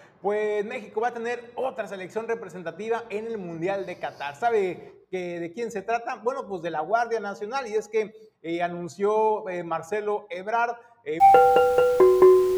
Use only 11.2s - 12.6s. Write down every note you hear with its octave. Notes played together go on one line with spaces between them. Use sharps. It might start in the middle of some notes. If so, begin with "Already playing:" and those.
Already playing: G5
B4
B4
B4
F#4
F#4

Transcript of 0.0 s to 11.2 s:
pues México va a tener otra selección representativa en el Mundial de Qatar. ¿Sabe que, de quién se trata? Bueno, pues de la Guardia Nacional, y es que eh, anunció eh, Marcelo Ebrard eh,